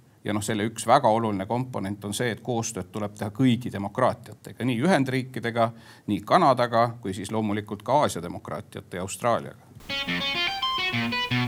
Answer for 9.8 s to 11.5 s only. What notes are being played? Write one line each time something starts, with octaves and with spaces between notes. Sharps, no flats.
C#4
F2
C#4
F4
G5
C6
F#4
A#2
B4
B2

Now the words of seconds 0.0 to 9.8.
ja noh, selle üks väga oluline komponent on see, et koostööd tuleb teha kõigi demokraatiatega, nii Ühendriikidega, nii Kanadaga kui siis loomulikult ka Aasia demokraatiate ja Austraaliaga.